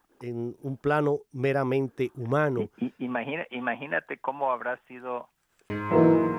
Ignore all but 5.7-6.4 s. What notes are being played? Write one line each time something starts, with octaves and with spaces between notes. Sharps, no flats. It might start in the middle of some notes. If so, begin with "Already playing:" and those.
Already playing: G#2
E3 F#3 A#3 D#4